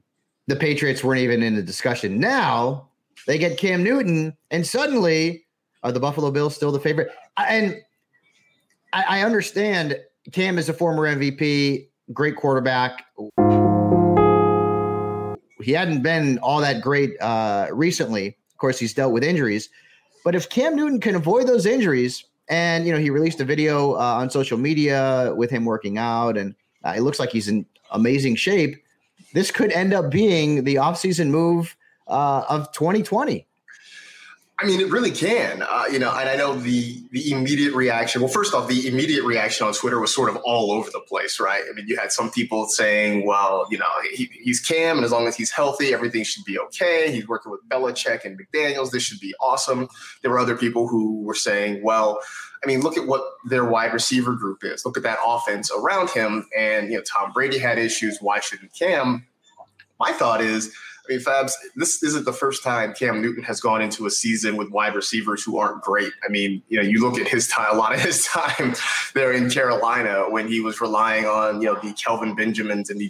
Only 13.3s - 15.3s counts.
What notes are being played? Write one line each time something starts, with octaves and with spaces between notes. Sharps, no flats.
G#2 F4
F3
F3
G#4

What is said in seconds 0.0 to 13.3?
The Patriots weren't even in the discussion. Now they get Cam Newton, and suddenly are the Buffalo Bills still the favorite? And I, I understand Cam is a former MVP, great quarterback.